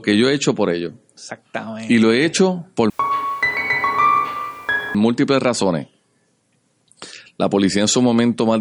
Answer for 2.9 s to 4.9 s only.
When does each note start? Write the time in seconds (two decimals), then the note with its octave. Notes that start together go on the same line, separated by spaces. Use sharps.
2.99 C#6
3.43 B6
3.57 C#7
3.70 B6
3.84 C#6
3.98 D6
4.69 G#6